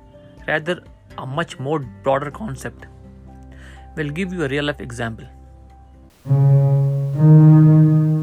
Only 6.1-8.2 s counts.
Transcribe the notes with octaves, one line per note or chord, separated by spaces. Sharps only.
C#3
D#3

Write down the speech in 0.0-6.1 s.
Rather a much more broader concept. We'll give you a real life example.